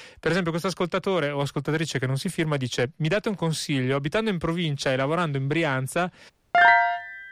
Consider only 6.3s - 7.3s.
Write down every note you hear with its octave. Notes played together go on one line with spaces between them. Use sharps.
F5 A#5 G6 A6 B6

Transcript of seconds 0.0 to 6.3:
per esempio questo ascoltatore o ascoltatrice che non si firma dice mi date un consiglio abitando in provincia e lavorando in Brianza